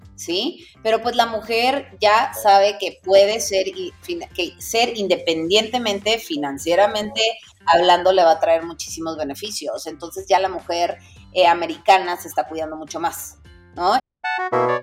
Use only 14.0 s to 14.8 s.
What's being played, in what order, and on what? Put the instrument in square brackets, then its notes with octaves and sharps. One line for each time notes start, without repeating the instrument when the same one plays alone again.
[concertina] F#5 A5
F#4
[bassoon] B2 [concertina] A#3 E4
[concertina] C#5 D5